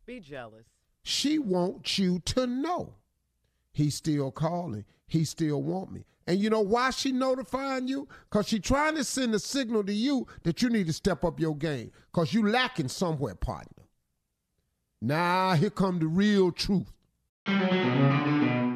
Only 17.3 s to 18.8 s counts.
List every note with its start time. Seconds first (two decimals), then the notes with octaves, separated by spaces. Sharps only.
17.48 G3
17.59 F#3
17.71 F#3
17.83 B2
17.95 C#3
18.11 D3
18.27 D3
18.42 B2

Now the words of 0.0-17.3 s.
Be jealous. She wants you to know. He still calling. He still want me. And you know why she notifying you? Because she trying to send a signal to you that you need to step up your game. Because you lacking somewhere, partner. Now, here come the real truth.